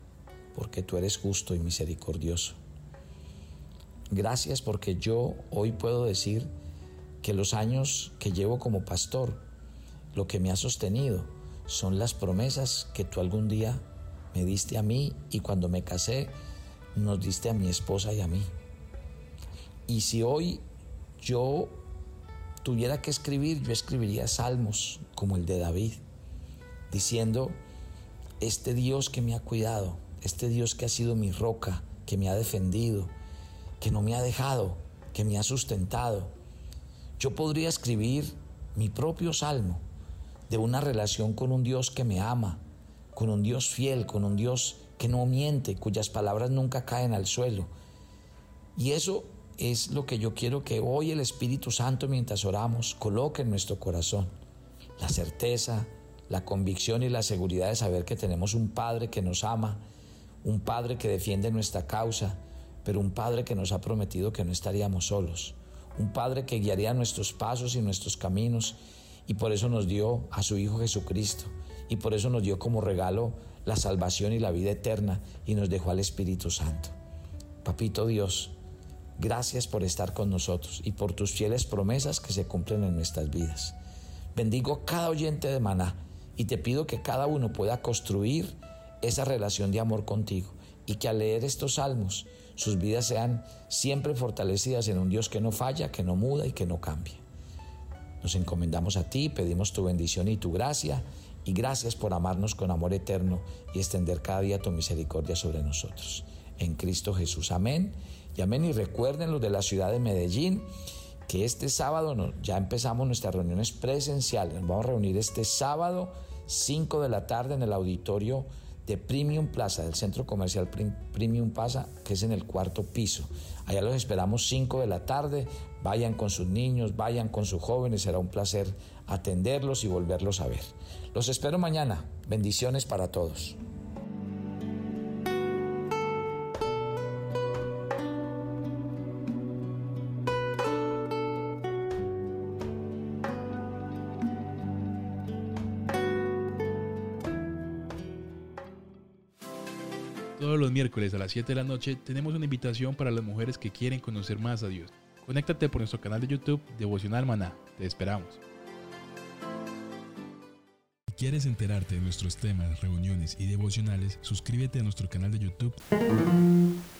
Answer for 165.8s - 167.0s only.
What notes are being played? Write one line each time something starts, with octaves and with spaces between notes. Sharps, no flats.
G#3
A#3
A2
E3
F3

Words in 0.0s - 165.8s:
porque tú eres justo y misericordioso. Gracias porque yo hoy puedo decir que los años que llevo como pastor, lo que me ha sostenido son las promesas que tú algún día me diste a mí y cuando me casé nos diste a mi esposa y a mí. Y si hoy yo tuviera que escribir, yo escribiría salmos como el de David diciendo, este Dios que me ha cuidado, este Dios que ha sido mi roca, que me ha defendido, que no me ha dejado, que me ha sustentado. Yo podría escribir mi propio salmo de una relación con un Dios que me ama, con un Dios fiel, con un Dios que no miente, cuyas palabras nunca caen al suelo. Y eso es lo que yo quiero que hoy el Espíritu Santo, mientras oramos, coloque en nuestro corazón. La certeza, la convicción y la seguridad de saber que tenemos un Padre que nos ama, un Padre que defiende nuestra causa, pero un Padre que nos ha prometido que no estaríamos solos, un Padre que guiaría nuestros pasos y nuestros caminos y por eso nos dio a su Hijo Jesucristo y por eso nos dio como regalo la salvación y la vida eterna y nos dejó al Espíritu Santo. Papito Dios, gracias por estar con nosotros y por tus fieles promesas que se cumplen en nuestras vidas. Bendigo cada oyente de maná y te pido que cada uno pueda construir esa relación de amor contigo y que al leer estos salmos sus vidas sean siempre fortalecidas en un Dios que no falla, que no muda y que no cambia. Nos encomendamos a ti, pedimos tu bendición y tu gracia y gracias por amarnos con amor eterno y extender cada día tu misericordia sobre nosotros. En Cristo Jesús, amén y amén. Y recuerden los de la ciudad de Medellín que este sábado ya empezamos nuestras reuniones presenciales. Nos vamos a reunir este sábado 5 de la tarde en el auditorio de Premium Plaza, del centro comercial Premium Plaza, que es en el cuarto piso. Allá los esperamos 5 de la tarde. Vayan con sus niños, vayan con sus jóvenes. Será un placer atenderlos y volverlos a ver. Los espero mañana. Bendiciones para. Todos los miércoles a las 7 de la noche tenemos una invitación para las mujeres que quieren conocer más a Dios. Conéctate por nuestro canal de YouTube Devocional Maná. Te esperamos. Si quieres enterarte de nuestros temas, reuniones y devocionales, suscríbete a nuestro canal de YouTube